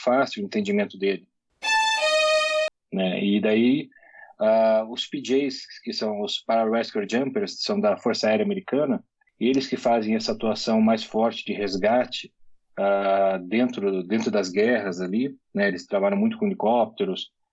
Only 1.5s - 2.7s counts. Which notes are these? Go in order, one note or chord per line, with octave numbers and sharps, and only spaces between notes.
A5
D#5